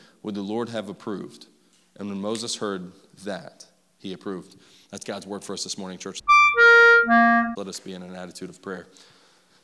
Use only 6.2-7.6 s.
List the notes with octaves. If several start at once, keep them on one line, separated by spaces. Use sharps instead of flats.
D6
A#4
A#3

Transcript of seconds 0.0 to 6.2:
would the Lord have approved? And when Moses heard that, he approved. That's God's word for us this morning, church.